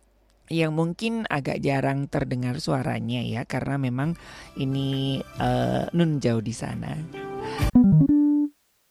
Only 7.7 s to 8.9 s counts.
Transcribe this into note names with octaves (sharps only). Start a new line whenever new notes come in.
B3
G3
D#3
C#4
D4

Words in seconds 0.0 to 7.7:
yang mungkin agak jarang terdengar suaranya ya karena memang ini uh, nun jauh di sana.